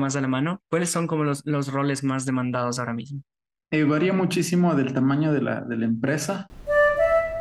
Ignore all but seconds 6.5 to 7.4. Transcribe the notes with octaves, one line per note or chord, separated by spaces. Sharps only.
D5
E5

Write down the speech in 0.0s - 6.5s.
más a la mano, ¿cuáles son como los, los roles más demandados ahora mismo? Eh, varía muchísimo del tamaño de la, de la empresa.